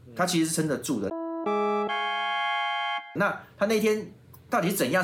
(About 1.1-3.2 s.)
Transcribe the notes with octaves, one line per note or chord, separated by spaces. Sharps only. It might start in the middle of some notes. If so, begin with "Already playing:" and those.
E4
G#3 G#4 E5 D6
F5 G#5 C#6 G6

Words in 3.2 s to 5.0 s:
那他那天到底怎样？